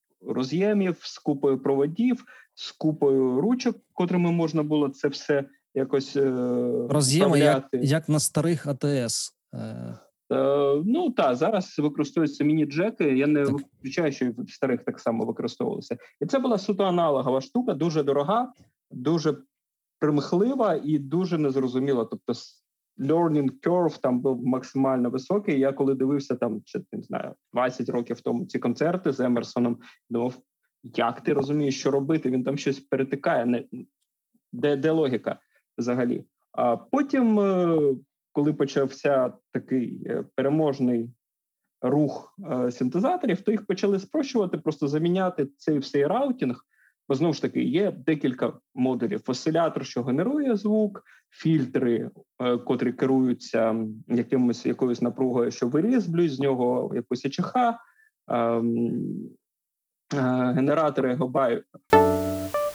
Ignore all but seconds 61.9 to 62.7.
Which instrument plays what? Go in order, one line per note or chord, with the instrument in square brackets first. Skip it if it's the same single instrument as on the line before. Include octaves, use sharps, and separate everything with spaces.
[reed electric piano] F#2 D4 E5 [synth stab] A4
[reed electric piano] D5